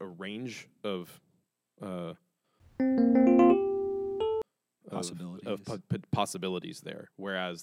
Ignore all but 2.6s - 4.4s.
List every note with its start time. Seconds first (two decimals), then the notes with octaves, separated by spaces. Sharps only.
2.80 C4
2.98 A#3
3.15 C4
3.27 F4
3.39 F4
3.50 G4
4.20 A4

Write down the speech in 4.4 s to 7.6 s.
Possibilities. of, po- po- possibilities there. Whereas